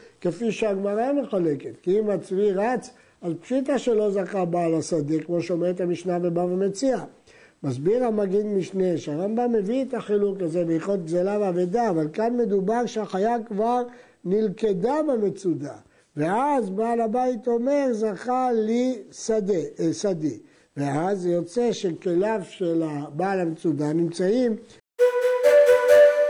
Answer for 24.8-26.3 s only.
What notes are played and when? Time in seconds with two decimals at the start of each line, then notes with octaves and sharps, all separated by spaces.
24.99 B4
25.22 B4
25.44 D5
25.67 B4
25.89 D5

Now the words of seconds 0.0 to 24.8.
כפי שהגמרא מחלקת. כי אם הצבי רץ אז פשיטה שלא זכה בעל השדה כמו שאומרת המשנה בבא ומציע. מסביר המגיד משנה שהרמב"ם מביא את החילוק הזה בהלכות גזלה ואבדה אבל כאן מדובר שהחיה כבר נלכדה במצודה. ואז בעל הבית אומר זכה לי שדה, אה, שדי ואז יוצא שכליו של בעל המצודה נמצאים